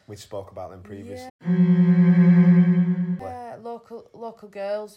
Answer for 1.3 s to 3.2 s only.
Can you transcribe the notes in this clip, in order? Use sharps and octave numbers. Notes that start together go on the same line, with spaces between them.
F3 F#3